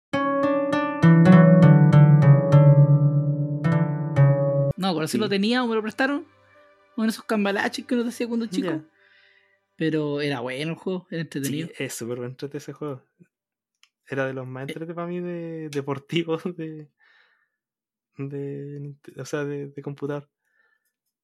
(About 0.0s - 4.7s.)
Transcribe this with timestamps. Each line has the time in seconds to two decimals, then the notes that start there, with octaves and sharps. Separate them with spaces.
0.13 C#4
0.43 D4
0.72 D4
1.02 E3
1.25 F#3
1.32 E3
1.62 D3
1.92 D3
2.22 C#3
2.52 D3
3.64 E3
3.72 D3
4.16 C#3